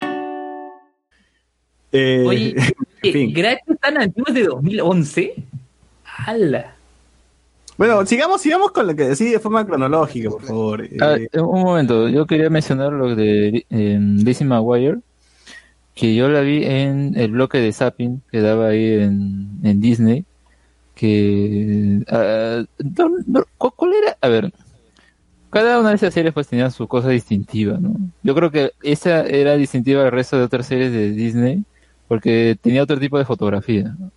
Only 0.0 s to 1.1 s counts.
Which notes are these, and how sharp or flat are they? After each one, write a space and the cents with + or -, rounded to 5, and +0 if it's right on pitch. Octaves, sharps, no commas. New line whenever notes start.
D4 +0 F#4 +0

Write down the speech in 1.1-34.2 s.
Eh, Oye, en fin. ¿gratis tan antiguos de 2011? ¡Hala! Bueno, sigamos, sigamos con lo que decía de forma cronológica, por favor. Ah, Eh, un momento, yo quería mencionar lo de eh, Lizzie que yo la vi en el bloque de Zapping que daba ahí en, en Disney, que... ¿cu- ¿Cuál era? A ver, cada una de esas series pues tenía su cosa distintiva, ¿no? Yo creo que esa era distintiva al resto de otras series de Disney, porque tenía otro tipo de fotografía.